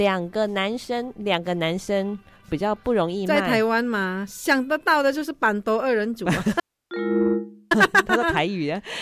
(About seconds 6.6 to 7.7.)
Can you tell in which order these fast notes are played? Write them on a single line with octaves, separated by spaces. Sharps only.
F4 A#4 G#3 E4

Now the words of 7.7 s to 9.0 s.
他说台语啊，